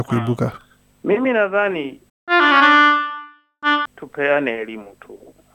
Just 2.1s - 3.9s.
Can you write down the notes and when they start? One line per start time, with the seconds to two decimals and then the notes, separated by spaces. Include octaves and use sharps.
2.29 F4
2.40 D4
2.51 C#4
2.61 D4
3.64 D4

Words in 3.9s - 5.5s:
tupeane elimu tu,